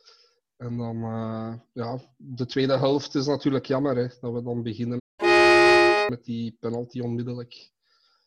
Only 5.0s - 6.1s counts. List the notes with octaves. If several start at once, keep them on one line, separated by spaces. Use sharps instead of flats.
G#3 F4 D#5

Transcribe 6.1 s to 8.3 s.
met die penalty onmiddellijk.